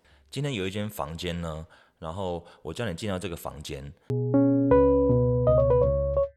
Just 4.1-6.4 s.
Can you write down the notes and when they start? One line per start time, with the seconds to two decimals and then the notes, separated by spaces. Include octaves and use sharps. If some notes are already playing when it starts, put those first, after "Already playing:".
Already playing: B2 G#4
4.34 C#4
4.71 C#2 B4
5.09 B2
5.47 C#2 D#5
5.58 C#5
5.70 B4
5.82 C#2 C#5
6.17 C#5